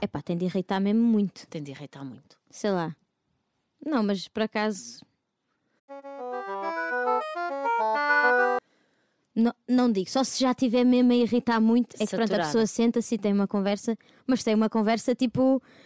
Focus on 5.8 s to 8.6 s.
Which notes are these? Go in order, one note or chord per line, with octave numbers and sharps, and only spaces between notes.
C#4
C#4
B3
G4
G3
E4
B4
B3
A4
D#5
F4
C#4
A#4
A3
D4
B4
B3
G4